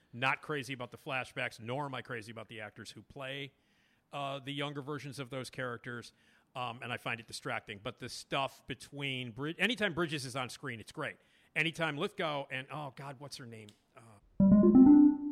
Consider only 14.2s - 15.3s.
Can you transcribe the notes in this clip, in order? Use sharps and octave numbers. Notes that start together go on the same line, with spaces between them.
G3
G#3
F4
C4
D4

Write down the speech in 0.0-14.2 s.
Not crazy about the flashbacks, nor am I crazy about the actors who play uh, the younger versions of those characters. Um, and I find it distracting. But the stuff between Brid- anytime Bridges is on screen, it's great. Anytime Lithgow and oh God, what's her name? Oh